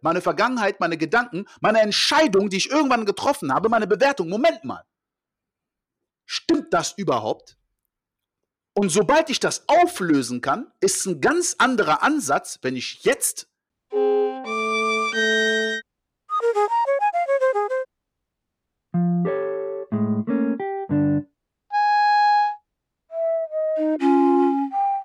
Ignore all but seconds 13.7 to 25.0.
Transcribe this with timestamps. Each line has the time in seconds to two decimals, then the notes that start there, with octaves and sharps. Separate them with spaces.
13.93 C4 G#4
14.46 A3 D6
15.14 A3 G6 A#6
16.30 D#6
16.42 A#4
16.55 G#4
16.70 A#5
16.86 C#5
17.00 G#5
17.13 F5
17.27 C#5
17.40 C5
17.54 G#4
17.69 C5
18.94 F3
19.25 G4 A4 C5 C#5
19.92 A2 G#3
20.27 A3 A#3 C#4
20.60 G4
20.89 G2 D3 D4
21.73 G#5
23.11 E5
23.51 D#5
23.77 D#4
24.00 C#4 F4
24.72 G5